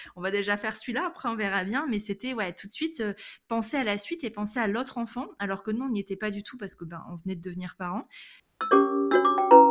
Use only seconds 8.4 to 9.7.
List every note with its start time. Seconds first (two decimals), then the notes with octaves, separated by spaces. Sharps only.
8.61 E6
8.71 C#4 G4 A#4 C#5 D6
9.11 D4 F#4 C#5 E6
9.25 D6
9.38 G5
9.51 C#4 E4 B4 A#5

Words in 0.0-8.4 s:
on va déjà faire celui-là, après on verra bien, mais c'était ouais tout de suite euh, penser à la suite et penser à l'autre enfant, alors que non, on n'y était pas du tout parce que ben on venait de devenir parents.